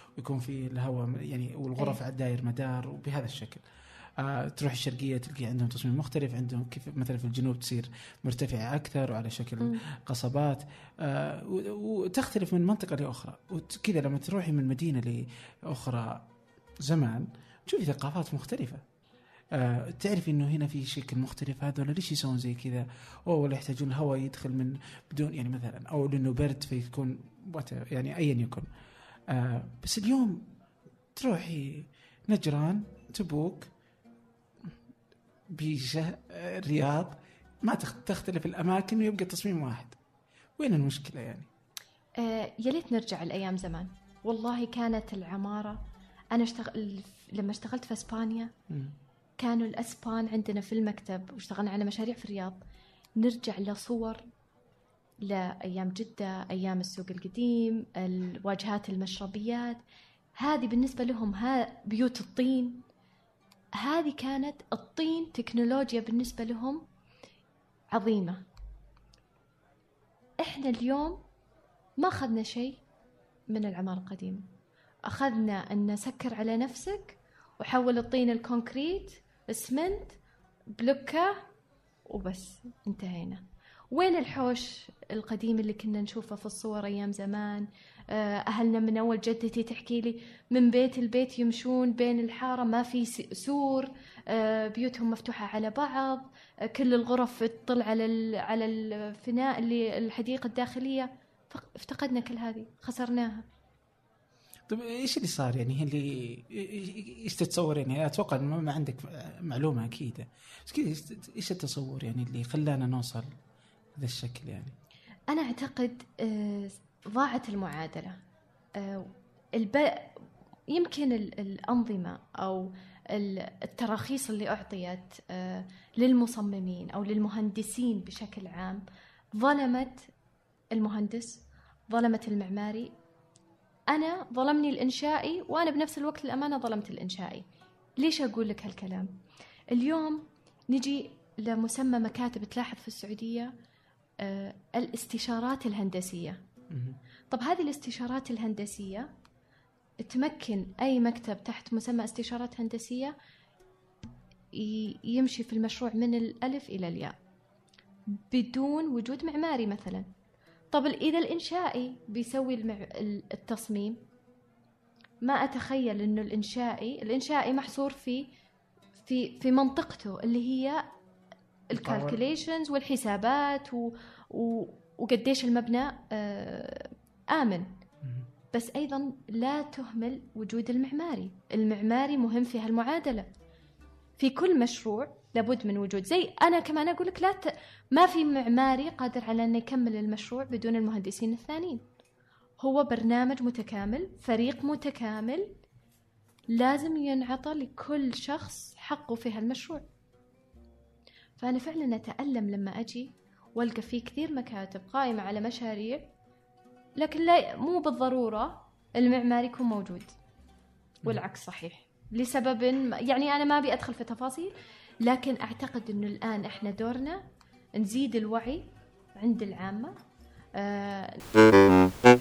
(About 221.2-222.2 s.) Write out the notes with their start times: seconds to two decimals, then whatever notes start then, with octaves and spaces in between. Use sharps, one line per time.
221.36 A2
221.52 G2
221.69 F#2
222.05 B2